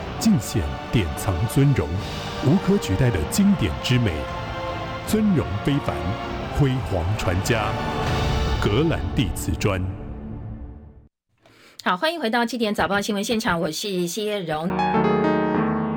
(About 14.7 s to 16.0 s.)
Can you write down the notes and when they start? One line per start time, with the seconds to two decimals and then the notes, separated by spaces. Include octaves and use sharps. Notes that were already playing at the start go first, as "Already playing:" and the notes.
Already playing: D#2 D#3 F#3
14.79 G#5
14.94 D#2 D#3 F#3 A3 A4
15.04 G#4
15.24 D#4
15.54 E2 D#3 A3